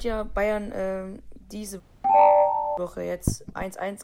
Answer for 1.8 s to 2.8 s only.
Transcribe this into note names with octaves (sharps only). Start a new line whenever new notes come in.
D5 G5 A5 A#5